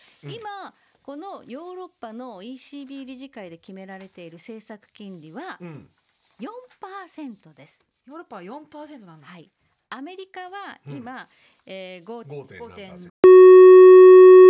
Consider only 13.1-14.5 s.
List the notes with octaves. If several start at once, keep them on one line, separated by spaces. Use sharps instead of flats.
F#4